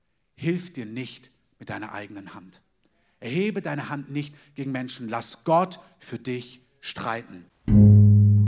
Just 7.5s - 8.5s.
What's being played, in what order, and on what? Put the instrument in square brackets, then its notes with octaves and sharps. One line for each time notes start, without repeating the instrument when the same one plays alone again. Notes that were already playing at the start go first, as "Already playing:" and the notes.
[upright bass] G#2 F#3